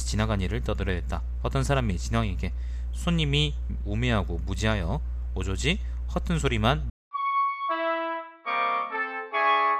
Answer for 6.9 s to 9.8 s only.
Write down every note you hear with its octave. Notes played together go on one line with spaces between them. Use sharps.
C#6
E4 E5
G3 A#3 C4 D#5 C#6 D6
C4 A4
D4 G#4 E5 G#5 C#6